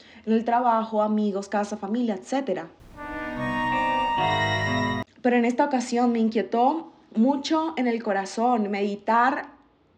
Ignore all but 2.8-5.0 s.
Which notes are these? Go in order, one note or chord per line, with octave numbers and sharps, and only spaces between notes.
B3 D4 D#4
C2 D#5 A#5 C#6
C4 D5 D6
G#2 D#3 F#4 D5 E5 F5 B5 A#6
B2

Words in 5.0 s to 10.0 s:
Pero en esta ocasión me inquietó mucho en el corazón meditar